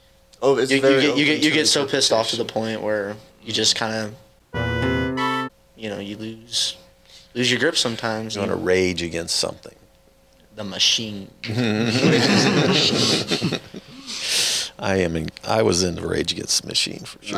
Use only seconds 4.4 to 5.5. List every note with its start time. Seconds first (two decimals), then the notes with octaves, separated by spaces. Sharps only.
4.54 E2 A#2 B4
4.82 C3
5.17 A4 B5 C#6 C#7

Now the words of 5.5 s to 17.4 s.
you know, you lose lose your grip sometimes. You want to rage against something. the machine. I am. In, I was in the Rage Against the Machine for sure.